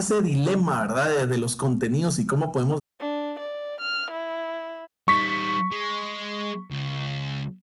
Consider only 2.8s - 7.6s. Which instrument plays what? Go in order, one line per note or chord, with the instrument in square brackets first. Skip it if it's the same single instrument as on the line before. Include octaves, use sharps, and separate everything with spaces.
[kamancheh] D4
D5
F6
E4
[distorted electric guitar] G3 D#4 [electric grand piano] C#6 B6
[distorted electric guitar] G#3
C#2